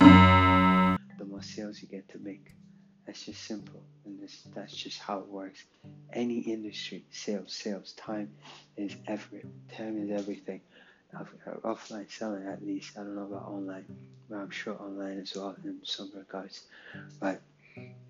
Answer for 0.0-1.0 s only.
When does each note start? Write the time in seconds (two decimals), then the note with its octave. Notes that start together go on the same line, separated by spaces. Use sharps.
0.01 F#2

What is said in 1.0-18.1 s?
the more sales you get to make. That's just simple, and this, that's just how it works. Any industry, sales, sales, time is everything. Time is everything. Off, offline selling, at least. I don't know about online, but I'm sure online as well in some regards. But